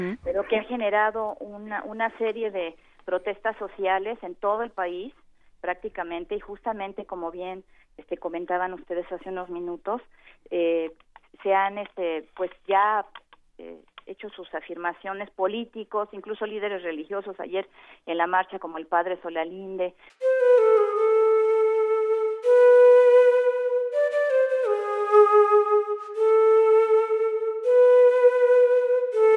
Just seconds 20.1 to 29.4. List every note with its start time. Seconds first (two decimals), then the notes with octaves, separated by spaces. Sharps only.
20.22 C5
20.40 B4
20.58 A4
20.77 G#4
20.96 A4
22.44 B4
23.93 D5
24.11 D5
24.30 C5
24.49 C5
24.67 G#4
26.16 A4
27.65 B4
29.13 A4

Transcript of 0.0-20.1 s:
pero que ha generado una, una serie de protestas sociales en todo el país prácticamente y justamente como bien este comentaban ustedes hace unos minutos eh, se han este pues ya eh, hecho sus afirmaciones políticos incluso líderes religiosos ayer en la marcha como el padre Solalinde